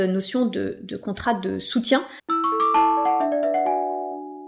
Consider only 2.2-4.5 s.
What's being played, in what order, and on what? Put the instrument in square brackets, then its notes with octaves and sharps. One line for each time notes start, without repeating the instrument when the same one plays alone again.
[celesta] E4 E6
C#6
A4
D6
E4 A5
D5
F#5
D4 E5
D5
B4 E5
F#5
F#4 G#5
F#4
D4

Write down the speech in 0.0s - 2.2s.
notion de, de contrat de soutien,